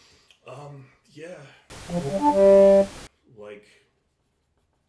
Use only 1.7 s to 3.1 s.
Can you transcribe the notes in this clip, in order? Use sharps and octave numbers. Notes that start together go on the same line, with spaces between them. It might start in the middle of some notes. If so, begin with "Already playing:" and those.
F3
C#3
G3
D4
G3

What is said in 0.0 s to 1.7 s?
Um, yeah,